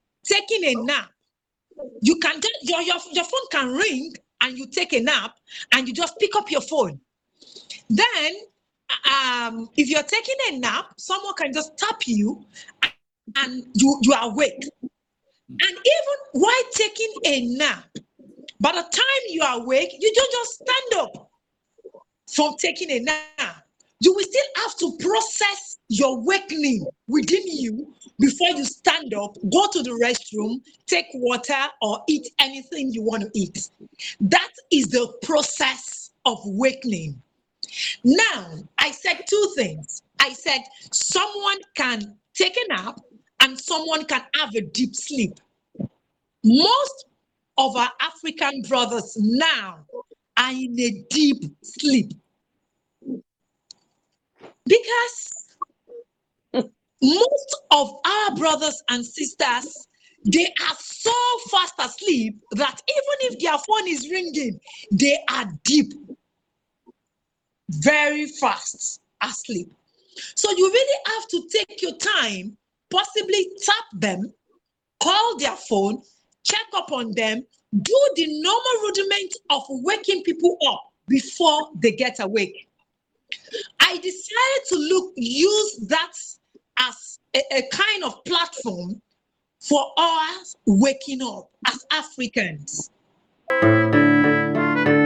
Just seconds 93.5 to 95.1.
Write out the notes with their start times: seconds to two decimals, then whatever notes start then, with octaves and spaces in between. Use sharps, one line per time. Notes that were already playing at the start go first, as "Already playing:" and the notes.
Already playing: C4 E4
93.62 A2
93.93 D3 E4
94.24 D3
94.55 A3 F4
94.76 B4
94.85 D3 A4